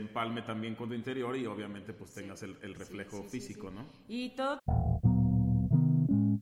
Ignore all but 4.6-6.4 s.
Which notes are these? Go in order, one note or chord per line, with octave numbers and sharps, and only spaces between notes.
D#1 A1
D1 A#2 F#3 B3
C3 D#3 B3
A2 G#3 C#4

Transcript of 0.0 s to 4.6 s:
empalme también con tu interior y obviamente pues tengas el, el, reflejo físico, ¿no? Y todo